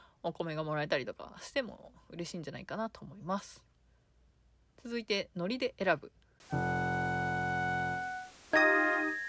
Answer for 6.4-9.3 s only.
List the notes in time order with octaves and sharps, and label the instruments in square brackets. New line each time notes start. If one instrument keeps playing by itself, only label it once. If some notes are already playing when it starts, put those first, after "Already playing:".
[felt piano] F1 [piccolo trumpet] F#5
[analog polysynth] D#4 G4 D#6 [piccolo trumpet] F4 [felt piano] D#5 [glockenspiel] G#6 A#6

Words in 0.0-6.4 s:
お米がもらえたりとかしても嬉しいんじゃないかなと思います。続いて、海苔で選ぶ。